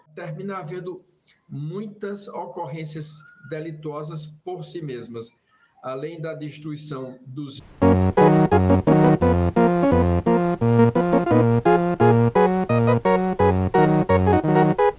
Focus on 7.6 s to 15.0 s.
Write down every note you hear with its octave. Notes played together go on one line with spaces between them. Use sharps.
F#2 A#3 C#4
D#3 F#3 G#4 B4
F#2 F4 G#4
A#3 C#4
D#3 F#3 A#3 C#4
B3
F2 B3
F3 A#3
C#4
F2 B3
F3 A#3
A#2
A#3
F3 B3
A#3 C#4
F4
A#2 B3 D#4
F3 F4 G#4
A#2 F4 G#4
F#3 G#4 B4
A#2 D#5
B4 D#5
F#3 A#4 C#5
F#2 G#4 B4
D#3 F#3 F#4 A#4
F#2 A#4 C#5
G#4
D#4 F#4
D#3 F#3
F#4 A#4
G#4 B4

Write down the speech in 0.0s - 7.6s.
Termina havendo muitas ocorrências delituosas por si mesmas, além da destruição dos